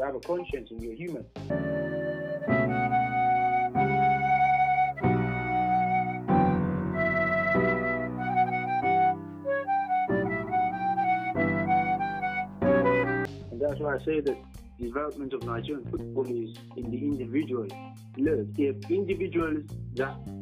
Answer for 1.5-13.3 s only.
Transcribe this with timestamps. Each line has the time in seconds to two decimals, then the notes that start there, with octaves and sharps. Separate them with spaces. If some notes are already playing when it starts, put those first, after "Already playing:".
Already playing: E2 D3 F#3 A3 C#4 D5
2.41 D5
2.47 C#2 B2 A3 C#4 E5
2.68 F#5
2.90 F#5
3.74 C#2 C#3 G3 F#5
4.95 E5
5.00 B1 B2 G3 F#5
6.28 F#1 E2 D3 F#3 B3 G5
6.91 E5
7.54 B1 B2 G3 B3
8.18 F#5
8.29 G5
8.34 F#5
8.45 G5
8.50 F#5
8.66 G5
8.81 G2 E3 G3 D4 F#5
9.45 C#5
9.67 G5
9.87 F#5
10.08 B1 A2 G3 D5
10.25 F#5
10.29 E5
10.45 E5
10.50 F#5
10.72 G5
10.95 G5
11.03 F#5
11.35 G1 G2 E3 B3 E5
11.67 F#5
11.99 G5
12.20 F#5
12.62 B1 B2 G3 C#4 C#5
12.84 B4
13.04 G4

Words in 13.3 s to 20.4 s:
And that's why I say that development of Nigerian football is in the individual. Look, if individuals that